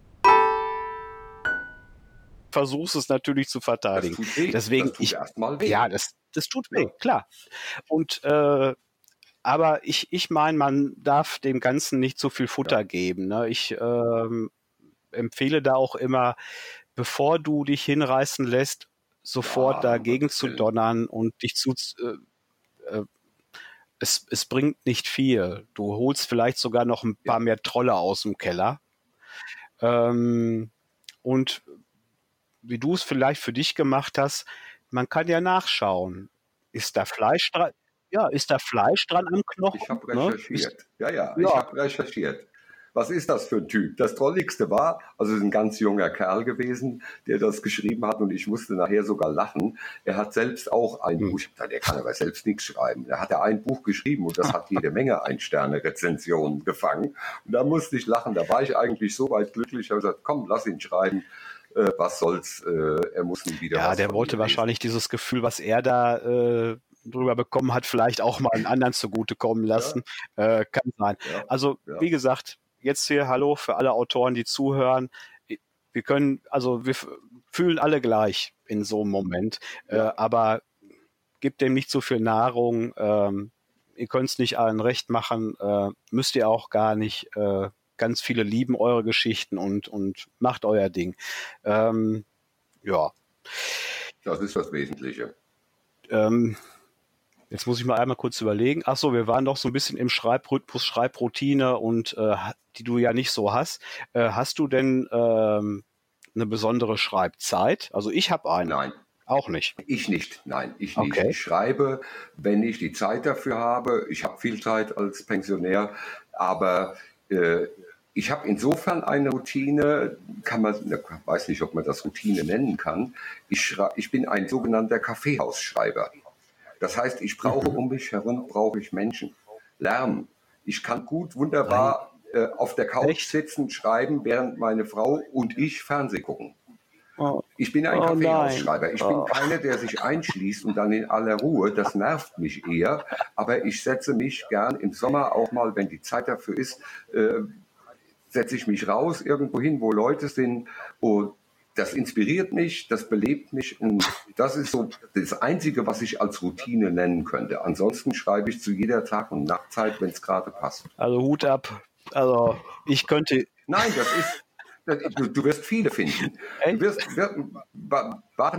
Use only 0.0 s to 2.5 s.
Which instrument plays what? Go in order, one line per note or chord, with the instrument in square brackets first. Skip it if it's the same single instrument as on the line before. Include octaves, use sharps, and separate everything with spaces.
[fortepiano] G4 A4 [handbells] B5
[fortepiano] F#6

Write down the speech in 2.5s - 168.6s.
versuchst es natürlich zu verteidigen. Das tut weh. Deswegen ich weh. ja, das das tut weh, ja. klar. Und äh, aber ich ich meine, man darf dem Ganzen nicht zu viel Futter ja. geben. Ne? Ich ähm, empfehle da auch immer, bevor du dich hinreißen lässt, sofort ja, dagegen zu donnern und dich zu äh, äh, es, es bringt nicht viel. Du holst vielleicht sogar noch ein paar mehr Trolle aus dem Keller. Ähm, und wie du es vielleicht für dich gemacht hast, man kann ja nachschauen. Ist da Fleisch dran? Ja, ist da Fleisch dran am Knochen? Ich habe ne? recherchiert. Ne? Ja, ja, ja, ich habe recherchiert was ist das für ein Typ? Das Trolligste war, also es ist ein ganz junger Kerl gewesen, der das geschrieben hat und ich musste nachher sogar lachen. Er hat selbst auch ein hm. Buch, der kann aber selbst nichts schreiben. Er hat ja ein Buch geschrieben und das hat jede Menge Ein-Sterne-Rezensionen gefangen. Und da musste ich lachen. Da war ich eigentlich so weit glücklich, ich habe gesagt, komm, lass ihn schreiben äh, was soll's, äh, er muss nie wieder. Ja, der wollte wahrscheinlich dieses Gefühl, was er da äh, drüber bekommen hat, vielleicht auch mal einen anderen zugutekommen lassen. Ja. Äh, kann sein. Ja. Also, ja. wie gesagt, jetzt hier Hallo für alle Autoren, die zuhören. Wir können, also wir fühlen alle gleich in so einem Moment, äh, aber gibt dem nicht so viel Nahrung. Ähm, ihr könnt es nicht allen recht machen, äh, müsst ihr auch gar nicht. Äh, ganz viele lieben eure Geschichten und, und macht euer Ding. Ähm, ja. Das ist das Wesentliche. Ähm, Jetzt muss ich mal einmal kurz überlegen. Ach so, wir waren doch so ein bisschen im Schreibrhythmus, Schreibroutine und äh, die du ja nicht so hast. Äh, hast du denn ähm, eine besondere Schreibzeit? Also ich habe eine. Nein. Auch nicht. Ich nicht, nein, ich nicht. Okay. Ich schreibe, wenn ich die Zeit dafür habe. Ich habe viel Zeit als Pensionär, aber äh, ich habe insofern eine Routine, kann man, weiß nicht, ob man das Routine nennen kann. Ich, ich bin ein sogenannter Kaffeehausschreiber. Das heißt, ich brauche mhm. um mich herum brauche ich Menschen. Lärm. Ich kann gut wunderbar äh, auf der Couch Echt? sitzen, schreiben, während meine Frau und ich Fernseh gucken. Oh. Ich bin ein oh, Kaffeehausschreiber. Ich oh. bin keiner, der sich einschließt und dann in aller Ruhe. Das nervt mich eher. Aber ich setze mich gern im Sommer auch mal, wenn die Zeit dafür ist, äh, setze ich mich raus irgendwo hin, wo Leute sind, wo das inspiriert mich, das belebt mich und das ist so das Einzige, was ich als Routine nennen könnte. Ansonsten schreibe ich zu jeder Tag- und Nachtzeit, wenn es gerade passt. Also Hut ab. Also ich könnte. Nein, das ist. Du, du wirst viele finden. Du wirst, wirst, warte